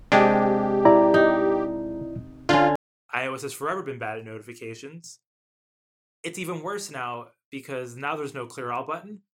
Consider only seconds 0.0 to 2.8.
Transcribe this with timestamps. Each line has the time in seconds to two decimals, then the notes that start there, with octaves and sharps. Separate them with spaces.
0.12 C3 G#3 D4 G4
0.85 E4 D5 A#5
1.14 D#4
2.49 D3 C#4 F4